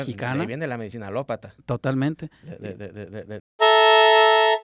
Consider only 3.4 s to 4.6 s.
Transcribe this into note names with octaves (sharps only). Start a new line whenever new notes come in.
A4 E5 A#5